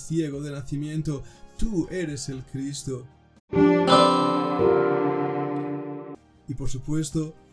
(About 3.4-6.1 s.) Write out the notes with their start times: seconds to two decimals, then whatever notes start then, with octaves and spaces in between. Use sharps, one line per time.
3.53 F3 D4 G4
3.88 D3 C4 B4 D5
4.59 F4 G4 A#4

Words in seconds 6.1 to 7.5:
Y por supuesto,